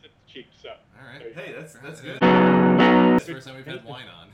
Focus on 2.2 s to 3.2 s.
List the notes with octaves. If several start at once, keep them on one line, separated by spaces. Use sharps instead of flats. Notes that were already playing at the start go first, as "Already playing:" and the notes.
C#3 F#3 B3 D#4
F#3 B3 D#4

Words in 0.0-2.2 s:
It's cheap. So All right. there you Hey, that's that's It is good.